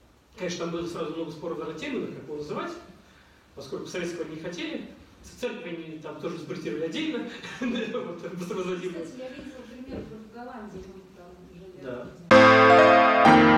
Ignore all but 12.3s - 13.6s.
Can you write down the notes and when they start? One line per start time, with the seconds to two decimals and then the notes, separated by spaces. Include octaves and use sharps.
12.31 A2 A3 C4 C5
12.70 F5
12.79 D#5
13.25 F2 D#3 A#3 G5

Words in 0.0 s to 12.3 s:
Конечно, там было сразу много споров на терминах, как его называть, поскольку советского не хотели. Церковь они там тоже спроектировали отдельно, возводимую. Кстати, я видела пример в Голландии, мы там уже лет знаю,